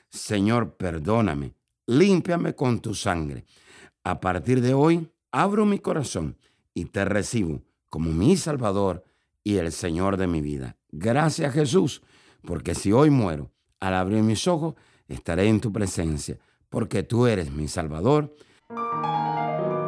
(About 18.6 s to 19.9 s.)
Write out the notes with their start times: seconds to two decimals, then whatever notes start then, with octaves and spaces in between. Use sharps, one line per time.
18.70 A#3
18.77 D6
18.92 D#3 A#5
19.04 G#5
19.14 A#3 A#5
19.25 F#5
19.37 D#3 F5
19.48 D#5
19.59 F#3 D#5
19.64 B3
19.71 D6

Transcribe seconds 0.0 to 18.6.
Señor, perdóname, límpiame con tu sangre. A partir de hoy, abro mi corazón y te recibo como mi Salvador y el Señor de mi vida. Gracias Jesús, porque si hoy muero, al abrir mis ojos, estaré en tu presencia, porque tú eres mi Salvador